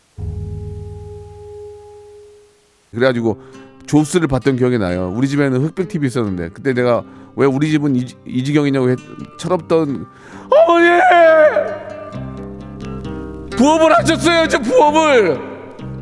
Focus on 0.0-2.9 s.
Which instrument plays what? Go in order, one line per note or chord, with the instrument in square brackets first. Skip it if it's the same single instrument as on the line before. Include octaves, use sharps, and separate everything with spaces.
[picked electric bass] G1 D#2 [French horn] G#4